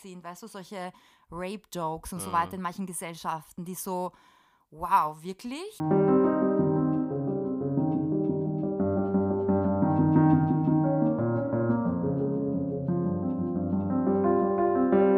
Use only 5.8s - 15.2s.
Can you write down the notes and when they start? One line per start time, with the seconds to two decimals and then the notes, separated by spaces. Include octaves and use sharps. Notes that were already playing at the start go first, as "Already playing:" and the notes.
Already playing: D#3
5.91 G3
6.08 C4
6.24 D#4
6.42 G3
6.59 D#3
6.76 C4
6.93 C4
7.10 C#3
7.27 G3
7.44 C4
7.61 C#3
7.77 D#3
7.95 D#3
8.12 G3
8.29 D#3
8.46 G3
8.63 G3
8.79 G2
8.97 G3
9.14 G2
9.30 G3
9.48 G2
9.65 G2
9.82 D#3
9.99 D#3
10.16 D#3
10.33 D#3
10.50 D#3
10.67 D#3
10.84 C#4
11.01 A#3
11.18 A#2
11.34 C#4
11.52 A#2
11.69 A#3
11.85 F2
12.03 C#3
12.20 G#3
12.37 C#3
12.53 F2
12.71 C#3
12.88 F3
13.04 G2
13.22 C4
13.39 F3
13.55 G2
13.72 G2
13.90 C4
14.07 G3
14.24 F4
14.41 G3
14.58 F4
14.75 C4
14.92 G3